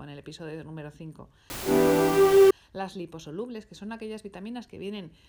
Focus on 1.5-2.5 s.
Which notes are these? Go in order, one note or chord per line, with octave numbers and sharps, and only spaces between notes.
E3 B3 D4 G4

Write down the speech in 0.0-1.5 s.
en el episodio número 5.